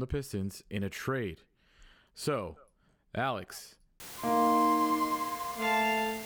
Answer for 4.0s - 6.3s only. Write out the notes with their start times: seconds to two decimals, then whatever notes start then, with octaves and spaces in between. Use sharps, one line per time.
4.23 A#3 D#4 C6
5.58 A3 F5 A5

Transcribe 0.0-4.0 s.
the Pistons in a trade. So, Alex,